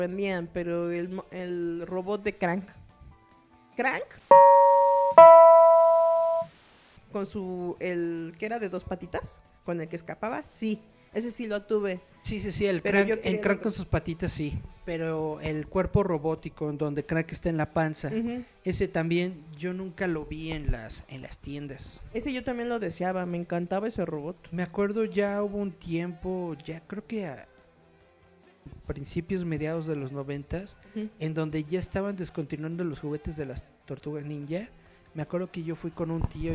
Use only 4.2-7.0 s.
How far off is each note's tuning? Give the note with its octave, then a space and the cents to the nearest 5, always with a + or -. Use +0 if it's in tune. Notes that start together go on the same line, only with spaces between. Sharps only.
C#5 +5 A#5 +10
E5 +5 B5 +0